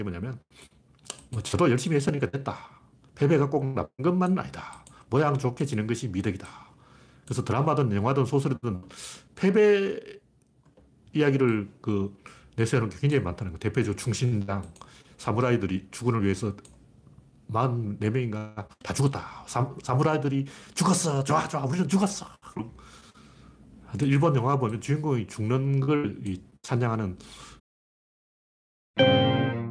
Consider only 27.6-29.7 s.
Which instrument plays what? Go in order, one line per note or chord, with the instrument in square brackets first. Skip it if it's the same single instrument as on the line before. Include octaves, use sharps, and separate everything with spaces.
[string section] G2 A#2 [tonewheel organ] C#3 [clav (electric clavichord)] C4 [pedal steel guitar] G5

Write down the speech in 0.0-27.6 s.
게 뭐냐면, 뭐 저도 열심히 했으니까 됐다. 패배가 꼭 나쁜 것만은 아니다. 모양 좋게 지는 것이 미덕이다. 그래서 드라마든 영화든 소설이든 패배 이야기를 그 내세우는 게 굉장히 많다는 거. 대표적으로 충신당, 사무라이들이 주군을 위해서 44명인가 다 죽었다. 사, 사무라이들이 죽었어. 좋아, 좋아. 우리는 죽었어. 하여튼 일본 영화 보면 주인공이 죽는 걸 찬양하는